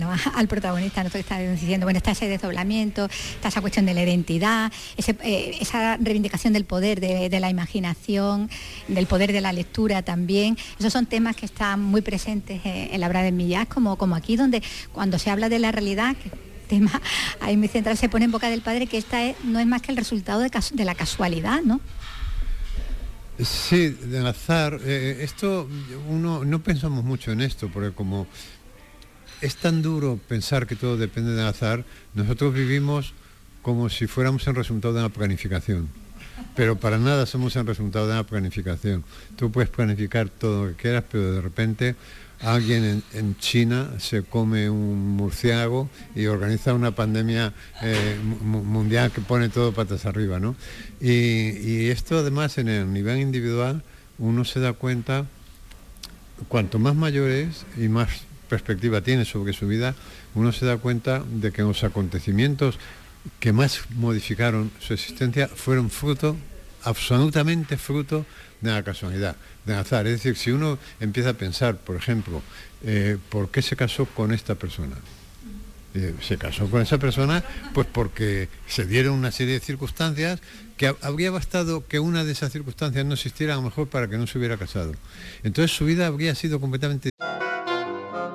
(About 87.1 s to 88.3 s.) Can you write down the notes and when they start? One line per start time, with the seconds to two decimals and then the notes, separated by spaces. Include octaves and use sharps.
87.21 D2 E3 F#3 B4 F5
87.40 E4 F#4 B4 F5 F#5
87.67 B2 F4
87.85 G2
88.12 C#3 F3 G#3